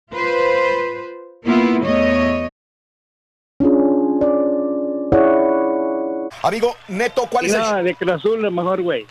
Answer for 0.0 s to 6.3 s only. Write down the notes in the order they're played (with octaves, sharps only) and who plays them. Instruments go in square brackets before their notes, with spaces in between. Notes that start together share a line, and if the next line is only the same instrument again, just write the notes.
[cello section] F4 B4 C5
A#3 B3 E4 F4
E2 A3 C#5 D#5
[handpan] C#4 D4 F4 G#4
D5
E4 G#4 C#5 D5 F#5